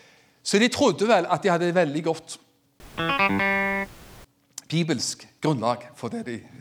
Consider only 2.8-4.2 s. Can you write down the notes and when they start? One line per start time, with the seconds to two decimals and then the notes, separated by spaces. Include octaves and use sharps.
2.99 E3
3.09 C#4
3.19 G3
3.29 G2
3.39 G3